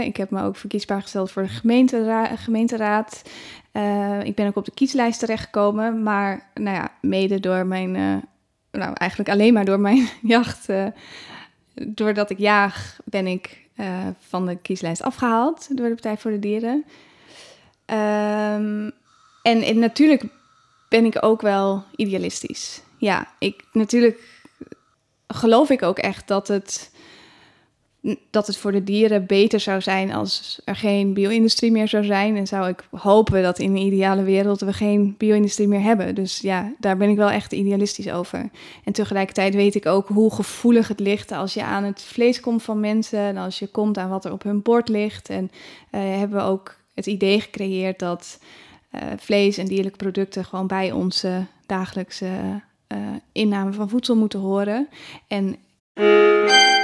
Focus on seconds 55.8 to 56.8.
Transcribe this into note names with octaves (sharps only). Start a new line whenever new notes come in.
G#3 F4
G5 G6 C7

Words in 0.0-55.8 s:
Ik heb me ook verkiesbaar gesteld voor de gemeentera gemeenteraad. Ik ben ook op de kieslijst terechtgekomen, maar nou ja, mede door mijn, nou eigenlijk alleen maar door mijn jacht, doordat ik jaag, ben ik van de kieslijst afgehaald door de Partij voor de Dieren. Um, en, natuurlijk ben ik ook wel idealistisch. Ja, ik natuurlijk geloof ik ook echt dat het dat het voor de dieren beter zou zijn als er geen bio-industrie meer zou zijn. En zou ik hopen dat in een ideale wereld we geen bio-industrie meer hebben. Dus ja, daar ben ik wel echt idealistisch over. En tegelijkertijd weet ik ook hoe gevoelig het ligt als je aan het vlees komt van mensen. En als je komt aan wat er op hun bord ligt. En uh, hebben we ook het idee gecreëerd dat vlees en dierlijke producten gewoon bij onze dagelijkse uh, inname van voedsel moeten horen. En